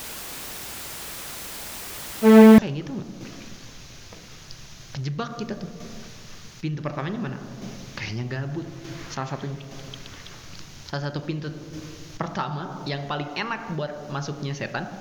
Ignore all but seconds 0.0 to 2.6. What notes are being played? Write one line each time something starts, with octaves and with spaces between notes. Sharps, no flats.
A3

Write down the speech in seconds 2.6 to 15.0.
kayak gitu nggak kejebak kita tuh pintu pertamanya mana? Kayaknya gabut. Salah satunya salah satu pintu pertama yang paling enak buat masuknya setan